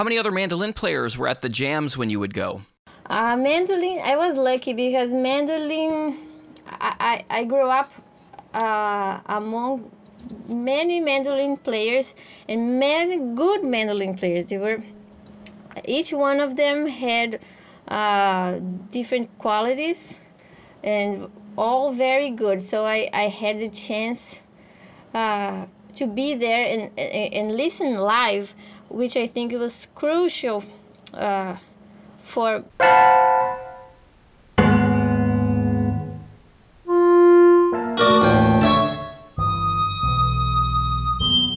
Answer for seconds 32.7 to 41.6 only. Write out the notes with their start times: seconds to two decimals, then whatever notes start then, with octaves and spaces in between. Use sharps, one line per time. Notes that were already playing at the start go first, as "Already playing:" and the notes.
32.80 C5 F5 F#5 A5 B5
34.58 D#2 G#2 G#3 B3
36.87 F4
37.72 A#3 E5 A5
37.97 A3 F#4 A#4 D5
38.21 A1 D#2 F4 D5 G5
38.61 D3 C#5 E5 A5
39.37 G1 E3 D#6
40.03 B1 E3
41.20 D#1 F#3 B3 G7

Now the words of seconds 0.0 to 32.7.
many other mandolin players were at the jams when you would go? Uh, mandolin, I was lucky because mandolin, I, I, I grew up uh, among many mandolin players and many good mandolin players. They were each one of them had uh, different qualities and all very good. So I, I had the chance uh, to be there and, and listen live, which I think was crucial uh, for